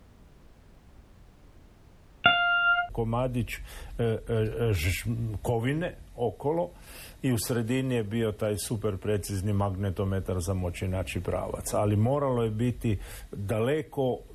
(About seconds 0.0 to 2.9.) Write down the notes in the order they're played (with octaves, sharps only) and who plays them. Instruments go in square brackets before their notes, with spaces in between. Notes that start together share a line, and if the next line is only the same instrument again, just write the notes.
[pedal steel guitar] F5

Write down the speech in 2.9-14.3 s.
komadić e, e, kovine okolo. I u sredini je bio taj super precizni magnetometar za moćinači pravac. Ali moralo je biti daleko